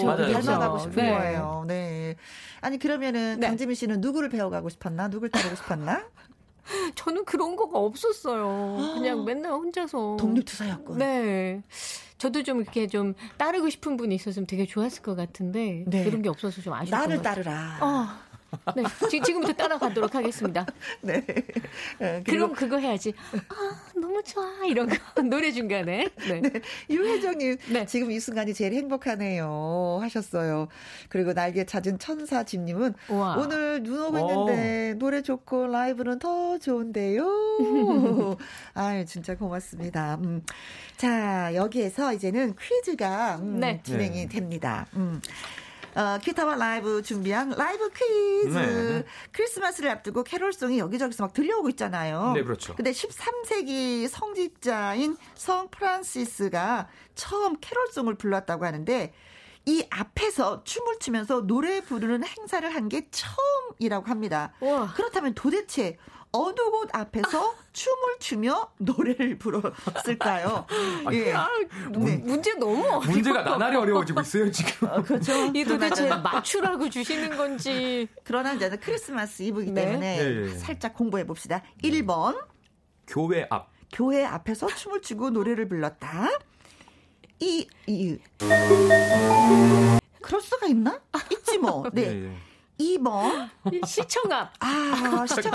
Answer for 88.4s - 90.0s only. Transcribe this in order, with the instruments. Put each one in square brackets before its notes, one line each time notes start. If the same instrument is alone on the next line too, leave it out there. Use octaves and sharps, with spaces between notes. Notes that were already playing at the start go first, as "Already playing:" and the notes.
Already playing: [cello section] G#2
[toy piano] E5
G4
E5
[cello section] A2 [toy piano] E5
[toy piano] A5
[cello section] A#2
[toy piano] G4
G4